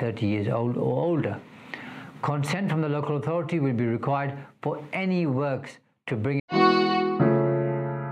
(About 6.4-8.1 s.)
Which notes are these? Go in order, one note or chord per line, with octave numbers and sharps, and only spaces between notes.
E3 G#3 B3 F#4
C#3 F3 A3